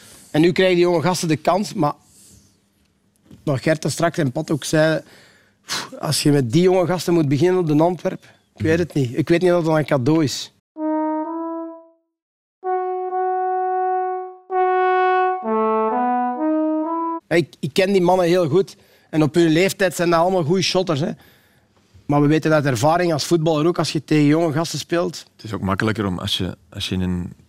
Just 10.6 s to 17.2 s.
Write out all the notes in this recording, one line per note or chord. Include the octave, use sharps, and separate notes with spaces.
D#4
E4
F#4
F#4
F#4
A3
B3
D#4
E4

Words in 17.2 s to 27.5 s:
Ik, ik ken die mannen heel goed. En op hun leeftijd zijn dat allemaal goede shotters. Hè. Maar we weten uit ervaring als voetballer ook, als je tegen jonge gasten speelt... Het is ook makkelijker om als je, als je in een